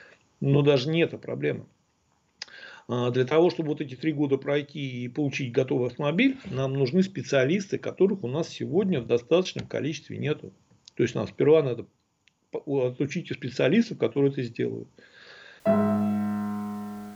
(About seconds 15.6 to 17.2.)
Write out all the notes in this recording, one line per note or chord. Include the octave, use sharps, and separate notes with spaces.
G#2 E5